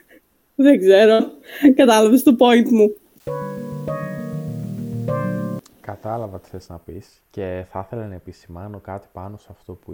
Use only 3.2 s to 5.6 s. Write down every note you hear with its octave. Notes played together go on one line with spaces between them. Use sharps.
D3 B4 C#5
G3
A#3
D3
D#3 C#5 D#5
F#3
A#3
D#3
A#2
G3
A#3
A#2
D3 C5 D5
F#3
A3